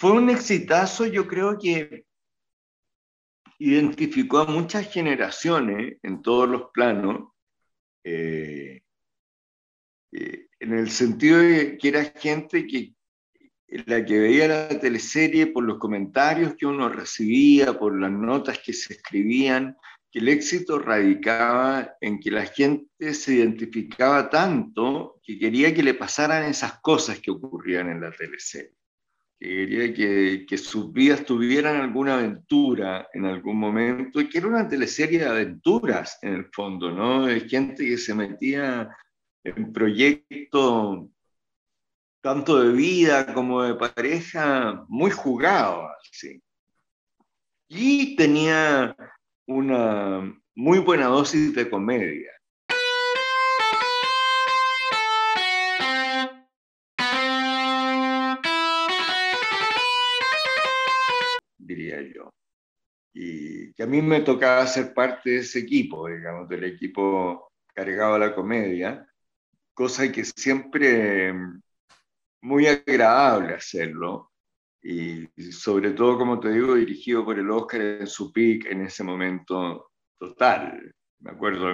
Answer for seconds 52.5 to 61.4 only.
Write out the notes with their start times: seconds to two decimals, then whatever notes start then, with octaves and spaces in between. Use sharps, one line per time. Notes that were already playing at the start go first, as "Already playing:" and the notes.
52.71 B4
53.16 C5
53.60 A4
53.73 A4
53.82 B4
54.04 C5
54.48 C5
54.93 A4
55.36 F#4
55.80 C4
57.00 B3
57.12 C4
58.45 E4
58.90 F#4
58.99 E4
59.09 F#4
59.34 B4
59.43 A4
59.52 G4
59.61 A4
59.71 A4
59.77 B4
60.22 C5
60.34 D#5
60.47 C5
60.59 D#5
60.66 C5
60.88 C5
61.10 B4
61.22 B4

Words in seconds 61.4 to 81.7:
diría yo. Y que a mí me tocaba ser parte de ese equipo, digamos, del equipo cargado a la comedia, cosa que siempre muy agradable hacerlo. Y sobre todo, como te digo, dirigido por el Oscar en su pick en ese momento total me acuerdo,